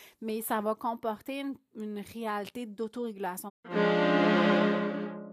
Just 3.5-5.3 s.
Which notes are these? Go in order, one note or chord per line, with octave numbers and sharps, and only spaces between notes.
F3 G#3 C#4 D4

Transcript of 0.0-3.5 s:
Mais ça va comporter une, une réalité d'autorégulation.